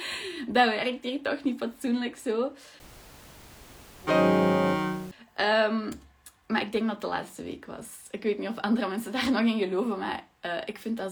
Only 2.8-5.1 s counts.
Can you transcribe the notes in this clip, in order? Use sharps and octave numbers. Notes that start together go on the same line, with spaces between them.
G#2 D#3 F#3 C#4 G#4 C5 D#5